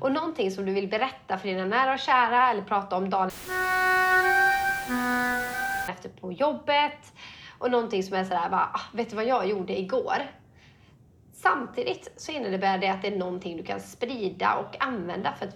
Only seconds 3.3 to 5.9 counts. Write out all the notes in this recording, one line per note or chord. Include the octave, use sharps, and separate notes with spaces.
F#4
G5
B3
G5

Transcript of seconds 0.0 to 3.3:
Och någonting som du vill berätta för dina nära och kära eller prata om dagen